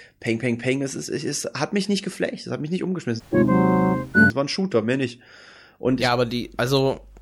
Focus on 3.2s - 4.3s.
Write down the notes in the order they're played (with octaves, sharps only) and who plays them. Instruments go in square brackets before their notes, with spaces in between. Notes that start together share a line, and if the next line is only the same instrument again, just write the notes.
[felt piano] D#2 C3 G#3 [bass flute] F4 [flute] C#5
[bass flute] F#3 [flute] C5
[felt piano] G2 C#3 [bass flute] A3 [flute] F#6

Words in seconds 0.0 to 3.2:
Peng, Peng, Peng. Es ist, es ist, hat mich nicht geflecht. Es hat mich nicht umgeschmissen.